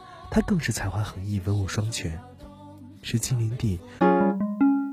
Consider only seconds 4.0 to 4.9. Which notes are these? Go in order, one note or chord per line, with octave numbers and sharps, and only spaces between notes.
F#3 C#4 F4 G#4 C#5
G3
G#3
C#4